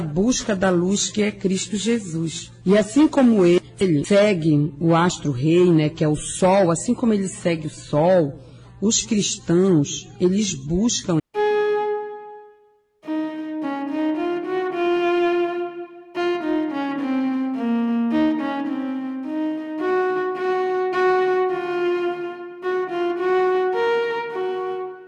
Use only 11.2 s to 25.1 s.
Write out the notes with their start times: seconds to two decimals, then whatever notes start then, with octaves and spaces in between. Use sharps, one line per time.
11.36 G#4
13.05 D#4
13.62 C#4
13.90 D#4
14.17 F4
14.47 F#4
14.74 F4
16.16 F4
16.44 D#4
16.72 C#4
16.99 C4
17.55 A#3
18.12 D#4
18.40 C#4
18.68 C4
19.25 D#4
19.81 F#4
20.37 F#4
20.93 F#4
21.51 F4
22.63 F#4
22.91 F4
23.20 F#4
23.76 A#4
24.31 F#4